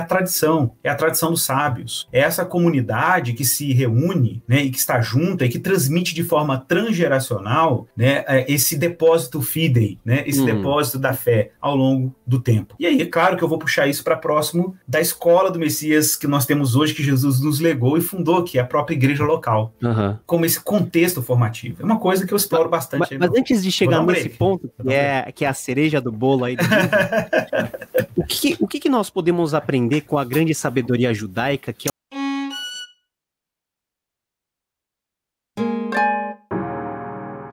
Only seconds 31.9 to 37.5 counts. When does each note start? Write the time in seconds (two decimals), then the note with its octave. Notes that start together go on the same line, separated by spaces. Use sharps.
32.13 C#4
32.52 F#6
35.57 G#3 A#3
35.92 C5 D5 G#5
36.51 D#2 A#2 C#3 E3 F#3 G3